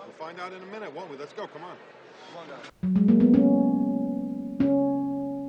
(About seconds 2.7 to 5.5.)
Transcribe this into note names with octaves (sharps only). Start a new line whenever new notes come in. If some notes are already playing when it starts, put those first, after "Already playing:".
F#3
G#3
A#3
B3
C#4
C#4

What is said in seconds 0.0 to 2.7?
We'll find out in a minute, won't we? Let's go. Come on. Come on, guys.